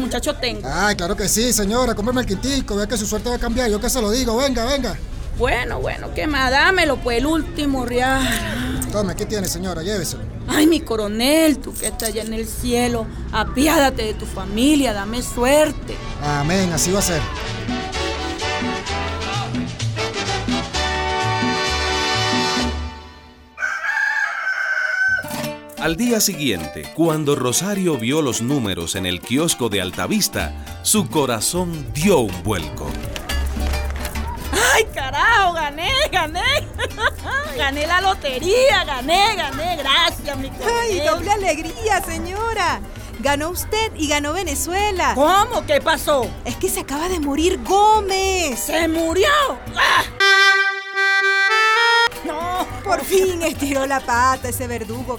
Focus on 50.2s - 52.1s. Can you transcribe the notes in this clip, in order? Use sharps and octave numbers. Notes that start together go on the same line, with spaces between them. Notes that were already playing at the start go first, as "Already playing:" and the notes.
Already playing: G4
G4
G4
A4
A#4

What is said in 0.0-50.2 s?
muchachos tengo. Ay, claro que sí, señora. Cómprame el quintico, vea que su suerte va a cambiar. Yo que se lo digo, venga, venga. Bueno, bueno, ¿qué más? Dámelo, pues el último real. Tome, ¿qué tiene, señora? Lléveselo. Ay, mi coronel, tú que estás allá en el cielo, apiádate de tu familia, dame suerte. Amén, así va a ser. Al día siguiente, cuando Rosario vio los números en el kiosco de Altavista, su corazón dio un vuelco. ¡Ay, carajo! ¡Gané, gané! ¡Gané la lotería! ¡Gané, gané! ¡Gracias, mi coronel! ¡Ay, doble alegría, señora! Ganó usted y ganó Venezuela. ¿Cómo? ¿Qué pasó? Es que se acaba de morir Gómez. ¡Se murió! ¡Ah!